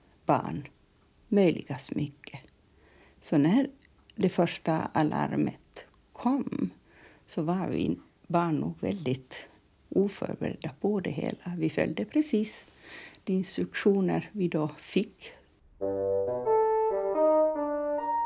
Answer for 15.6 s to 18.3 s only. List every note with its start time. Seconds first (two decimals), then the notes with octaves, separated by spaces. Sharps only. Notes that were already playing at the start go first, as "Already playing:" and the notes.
15.81 G2
16.26 B2
16.46 A4
16.91 G3
17.14 D#4
17.55 D4
17.98 A#5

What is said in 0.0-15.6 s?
barn möjligast mycket. Så när det första alarmet kom så var vi barn nog väldigt oförberedda på det hela. Vi följde precis de instruktioner vi då fick